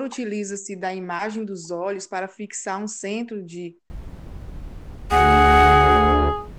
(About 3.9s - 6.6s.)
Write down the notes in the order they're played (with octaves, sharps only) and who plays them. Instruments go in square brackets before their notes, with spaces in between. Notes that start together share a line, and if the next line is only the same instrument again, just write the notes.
[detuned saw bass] D2 [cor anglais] G#4 [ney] F#5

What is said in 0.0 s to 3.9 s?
utiliza-se da imagem dos olhos para fixar um centro de